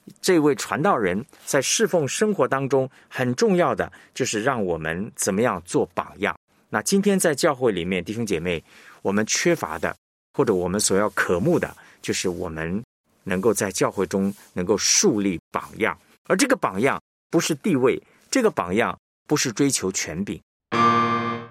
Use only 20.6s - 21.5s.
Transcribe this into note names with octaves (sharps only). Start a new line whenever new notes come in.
G#1 A#2 D6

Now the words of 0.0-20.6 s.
这位传道人在侍奉生活当中很重要的就是让我们怎么样做榜样。那今天在教会里面，弟兄姐妹，我们缺乏的或者我们所要渴慕的，就是我们能够在教会中能够树立榜样。而这个榜样不是地位，这个榜样不是追求权柄，